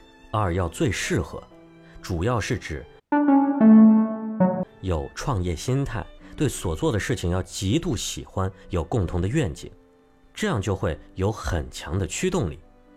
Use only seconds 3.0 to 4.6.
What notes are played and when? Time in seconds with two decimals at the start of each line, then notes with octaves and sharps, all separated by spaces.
3.12 D4
3.28 C#4
3.61 A3
4.40 F#3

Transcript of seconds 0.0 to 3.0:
二要最适合，主要是指